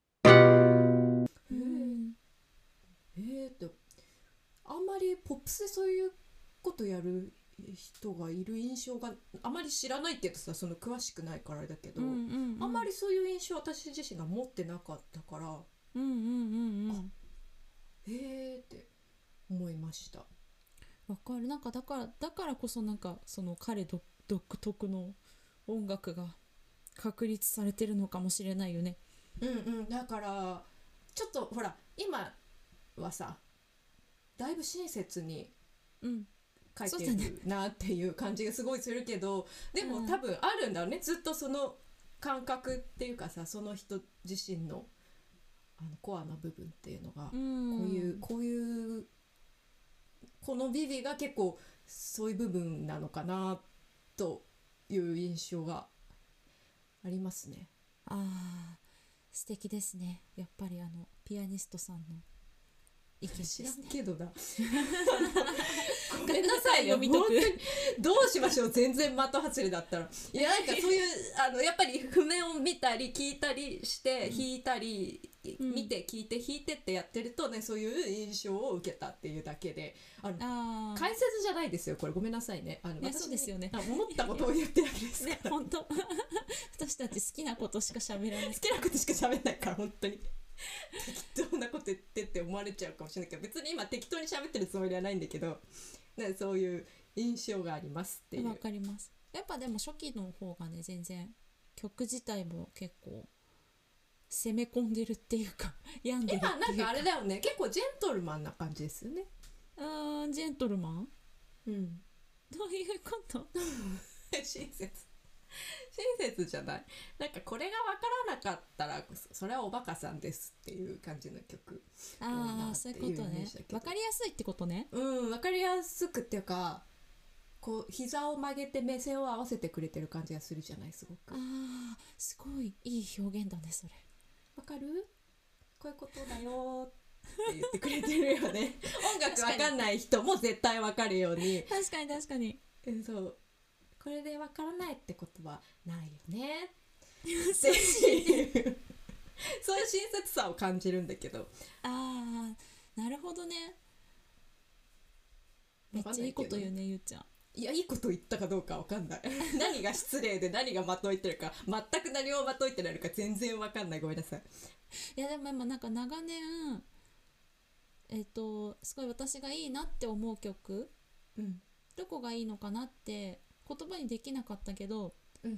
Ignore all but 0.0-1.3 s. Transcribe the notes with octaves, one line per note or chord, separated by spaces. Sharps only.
B2 F4 G4 F#5